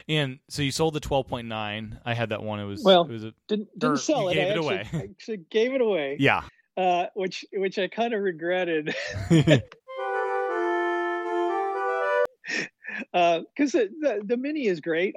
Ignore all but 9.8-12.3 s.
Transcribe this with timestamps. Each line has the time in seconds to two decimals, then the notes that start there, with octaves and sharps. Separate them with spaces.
9.88 C5
9.98 G4 B4
10.14 A4
10.23 G4 B4
10.48 F4 A4
11.24 F4 A4
11.49 G4
11.74 G4 B4
11.88 E5
12.00 B4 D5